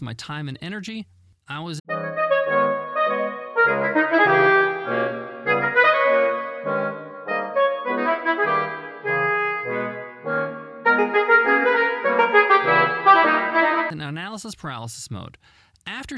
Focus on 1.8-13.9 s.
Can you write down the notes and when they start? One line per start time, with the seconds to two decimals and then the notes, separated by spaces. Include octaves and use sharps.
1.87 G#2 E3 G3 C#4 D#5
2.01 C#5
2.16 D#5
2.31 C#5
2.46 E2 D#3 G#3 B3 C#5
2.96 D#5
3.06 B2 G#3 B3 C#5
3.56 A#4
3.66 C#2 C#3 G#3 C#4 G#4
3.81 E4
3.95 D#4
4.11 E4
4.18 G#4
4.26 C#2 C#3 E3 G4
4.85 C#2 B2 A#3 C#4
5.45 C#2 C#3 G3 B3 G#4
5.60 A#4
5.75 B4
5.84 D#5
5.90 C#5
6.05 A#2 A#3 C#4
6.65 G2 D#3 G#3 C#4
7.24 G#2 G3 A#3 D#5
7.55 C#5
7.84 C#2 B2 G#3 B3 B4
7.95 D#4
8.05 E4
8.25 E4
8.38 G#4
8.45 G2 D#3 G3 A#3 G4
9.04 D#2 C#3 E3 G#3 G#4
9.64 B2 G#3 B3
10.24 D#2 D#3 A#3 C#4
10.84 A#2 G#3 B3 A#4
10.99 G#4
11.14 G#4
11.28 A#4
11.44 B2 A#3 C#4 G#4
11.65 B4
11.74 A#4
12.03 B2 G3 A#3 C#5
12.19 A#4
12.34 G#4
12.49 G4
12.63 C#2 C#3 E3 G3 B3 E4
13.06 G4
13.15 E4
13.23 A#2 G3 A#3 D#4
13.53 E4
13.62 D#4
13.73 E4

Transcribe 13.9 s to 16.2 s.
in analysis paralysis mode. After